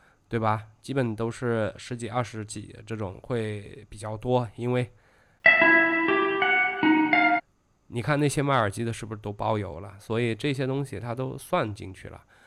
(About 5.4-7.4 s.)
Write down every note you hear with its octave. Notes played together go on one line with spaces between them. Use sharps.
E5
E4
G4
F#5
D#4
F5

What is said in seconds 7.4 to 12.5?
你看那些卖耳机的是不是都包邮了？所以这些东西它都算进去了，